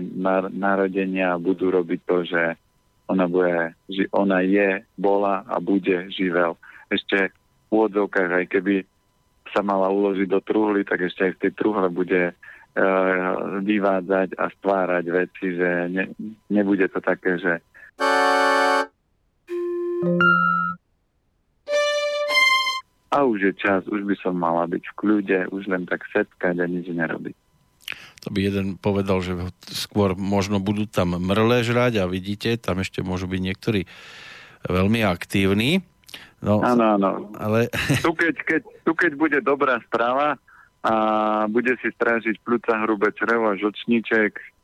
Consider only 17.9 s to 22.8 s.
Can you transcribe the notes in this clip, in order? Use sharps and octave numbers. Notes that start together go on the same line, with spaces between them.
C#4 F#4 A4 D5 F#5 G6
F4
F3 C5
E6 F6
D5
C6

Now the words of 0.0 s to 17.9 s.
narodenia budú robiť to, že ona, bude, ona je, bola a bude živel. Ešte v úvodzovkách, aj keby sa mala uložiť do truhly, tak ešte aj v tej truhle bude vyvádzať a stvárať veci, že ne, nebude to také, že